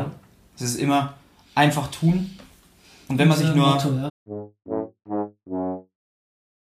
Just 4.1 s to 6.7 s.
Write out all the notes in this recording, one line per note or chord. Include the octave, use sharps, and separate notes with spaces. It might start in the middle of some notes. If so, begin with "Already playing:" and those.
G#2
F#2 A2
G#2
F#2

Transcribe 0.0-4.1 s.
Ja. Es ist immer einfach tun und wenn man sich nur Motto, ja.